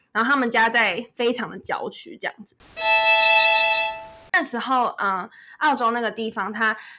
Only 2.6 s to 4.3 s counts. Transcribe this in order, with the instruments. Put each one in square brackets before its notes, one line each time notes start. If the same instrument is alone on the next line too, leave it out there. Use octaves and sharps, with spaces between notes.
[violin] E5 A5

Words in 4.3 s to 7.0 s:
那时候，嗯，澳洲那个地方，它